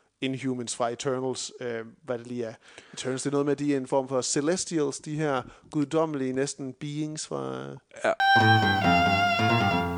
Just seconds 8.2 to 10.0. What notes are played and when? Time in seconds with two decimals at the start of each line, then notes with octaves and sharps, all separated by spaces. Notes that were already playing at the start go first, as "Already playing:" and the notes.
Already playing: G5
8.36 A#2
8.40 A2
8.62 G2
8.84 F2 F5
9.06 G2
9.39 A2
9.49 A#2
9.60 G2
9.71 F2